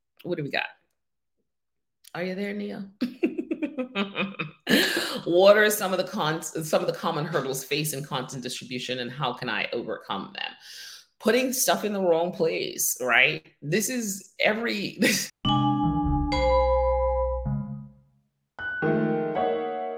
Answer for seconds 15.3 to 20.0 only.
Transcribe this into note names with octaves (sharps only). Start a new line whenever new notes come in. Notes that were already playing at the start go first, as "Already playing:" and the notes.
C3 G#3 C4 D4 G#5
C2 D#3 E3
D#1 C#2 C#3
B1 C5 G#5 B5
C#3 G#3
F#6
D#3 F3 G#3 A3
A#3 D#4 C#5 E5 F#5